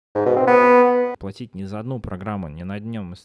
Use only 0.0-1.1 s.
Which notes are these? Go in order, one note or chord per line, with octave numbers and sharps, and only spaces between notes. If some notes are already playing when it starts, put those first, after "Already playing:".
G#2
B2
C4
B3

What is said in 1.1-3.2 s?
платить ни за одну программу, ни на одном из